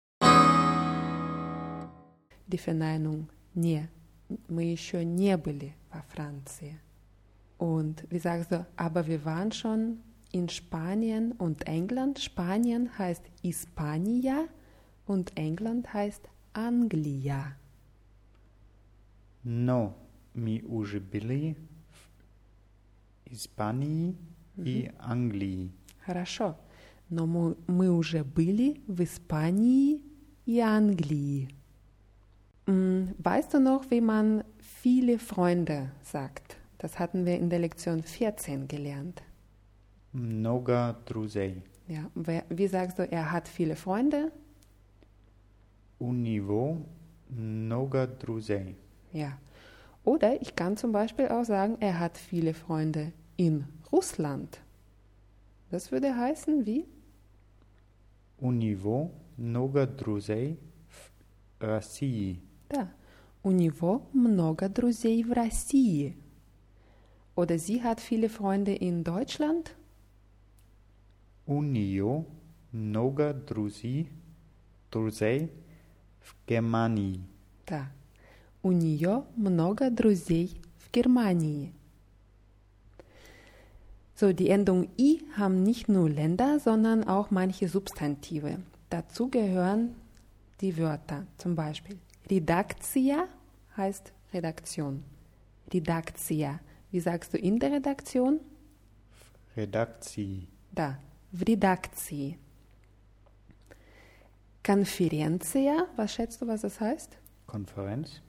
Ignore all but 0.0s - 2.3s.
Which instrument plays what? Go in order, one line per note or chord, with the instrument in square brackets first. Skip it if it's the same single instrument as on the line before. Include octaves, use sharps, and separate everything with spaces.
[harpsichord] E2 G#3 B3 C#4 D#4 E4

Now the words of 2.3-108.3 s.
die Verneinung не. Мы еще не были во Франции. Und wie sagst du, aber wir waren schon in Spanien und England. Spanien heißt Hispania und England heißt Anglia. Но мы уже были в Испании и Англии. Хорошо. Но мы, мы уже были в Испании и Англии. М, Weißt du noch, wie man viele Freunde sagt? Das hatten wir in der Lektion 14 gelernt. Много друзей. Ja, wer, wie sagst du, er hat viele Freunde? У него много друзей. Ja. Oder ich kann zum Beispiel auch sagen, er hat viele Freunde in Russland. Das würde heißen wie? У него много друзей в России. Da. У него много друзей в России. Oder sie hat viele Freunde in Deutschland. У нее много друзей, друзей в Германии. Da. У нее много друзей в Германии. So, die Endung i haben nicht nur Länder, sondern auch manche Substantive. Dazu gehören die Wörter, zum Beispiel Redaktia heißt Redaktion. Redaktia. Wie sagst du in der Redaktion? Redakcji. Da, в Konferenzia, was schätzt du, was das heißt? Konferenz.